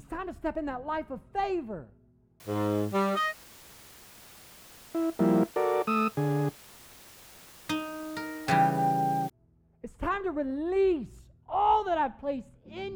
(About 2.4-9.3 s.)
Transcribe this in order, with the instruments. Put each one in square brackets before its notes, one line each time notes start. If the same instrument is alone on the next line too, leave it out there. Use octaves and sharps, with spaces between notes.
[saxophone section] G#2
G3
D#5
[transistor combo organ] E4
F3 G3 A#3 E4
F#4 A4 A#4 D5
A3 D#6 E6
D3 G#4
[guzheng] D#4
A#4
[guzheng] C#3 E3 G3 [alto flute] G5
[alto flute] G5